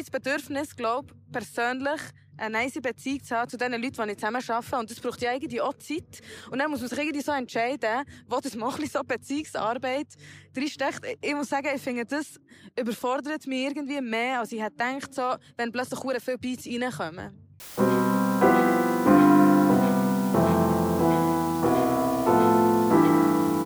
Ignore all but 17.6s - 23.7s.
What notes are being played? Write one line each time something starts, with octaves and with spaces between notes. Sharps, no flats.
B2 G3 C4
F3 B3 E4 G4 C5
G2 D3 G3 C4 F4
C3 G3 B3
F2 C3 E3 A3 C4
E3 B3 E4
C2 B2 B3 E4
A2 F3 B3 F4 A4
G2 E3 A3 E4 G4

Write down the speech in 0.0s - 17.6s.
ich das Bedürfnis, glaube persönlich eine nice Beziehung zu haben zu den Leuten, die ich zusammen arbeite. Und das braucht ja irgendwie auch Zeit. Und dann muss man sich irgendwie so entscheiden, wo das macht so Beziehungsarbeit drinsteckt. Ich muss sagen, ich finde, das überfordert mich irgendwie mehr, als ich hätte gedacht, so, wenn plötzlich viele Beats reinkommen.